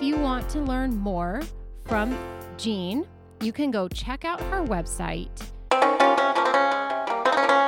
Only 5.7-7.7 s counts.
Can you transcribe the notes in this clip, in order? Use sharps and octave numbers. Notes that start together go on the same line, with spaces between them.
C4
D#3 C#4
G3 A#3 C#4 F4
C3 C#4
F3 A#3 C#4
C4
C#3 C#4
G#3
C3
G3 A#3
C#3 C4
D#4
C#4
F3 A#3
C#4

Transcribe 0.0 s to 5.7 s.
you want to learn more from Jean, you can go check out her website